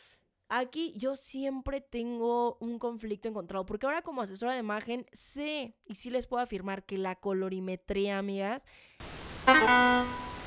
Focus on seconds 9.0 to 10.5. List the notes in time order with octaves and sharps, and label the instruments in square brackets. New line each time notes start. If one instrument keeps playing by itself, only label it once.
[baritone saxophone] C4
D#4
A3
B3